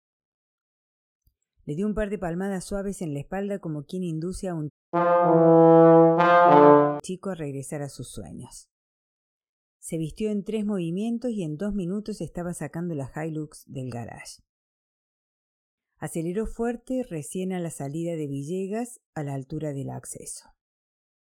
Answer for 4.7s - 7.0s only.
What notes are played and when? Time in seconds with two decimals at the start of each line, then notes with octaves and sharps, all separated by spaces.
4.94 F3
5.25 E3
6.18 F3
6.48 D3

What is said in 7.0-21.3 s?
chico a regresar a sus sueños. Se vistió en tres movimientos y en dos minutos estaba sacando la Hilux del garage. Aceleró fuerte recién a la salida de Villegas a la altura del acceso.